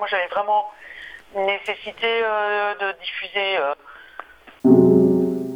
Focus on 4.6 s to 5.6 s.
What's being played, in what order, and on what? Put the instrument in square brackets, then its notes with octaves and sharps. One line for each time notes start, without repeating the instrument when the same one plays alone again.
[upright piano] C3 F#3 G#3